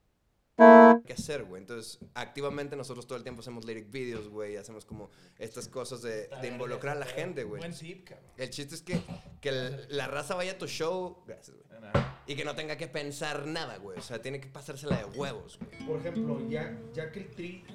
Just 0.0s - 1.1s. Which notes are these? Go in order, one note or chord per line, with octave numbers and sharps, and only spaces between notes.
A3 A#3 E4